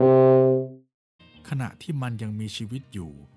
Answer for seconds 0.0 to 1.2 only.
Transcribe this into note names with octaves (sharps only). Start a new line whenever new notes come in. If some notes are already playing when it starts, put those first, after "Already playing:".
Already playing: C3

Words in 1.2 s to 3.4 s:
ขณะที่มันยังมีชีวิตอยู่